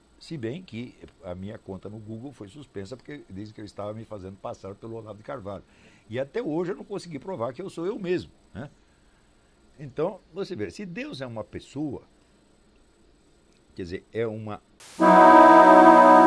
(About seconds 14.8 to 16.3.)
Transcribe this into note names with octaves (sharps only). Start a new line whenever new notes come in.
F#3 B3 D#4 E4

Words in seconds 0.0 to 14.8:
Se bem que a minha conta no Google foi suspensa porque dizem que eu estava me fazendo passar pelo Olavo de Carvalho. E até hoje eu não consegui provar que eu sou eu mesmo. Né? Então, você vê, se Deus é uma pessoa, quer dizer, é uma